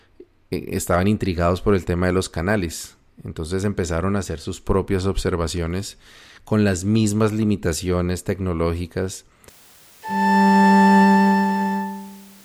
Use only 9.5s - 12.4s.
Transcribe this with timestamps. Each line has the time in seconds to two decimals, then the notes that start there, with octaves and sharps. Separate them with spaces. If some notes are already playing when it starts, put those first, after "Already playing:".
10.07 G3 A5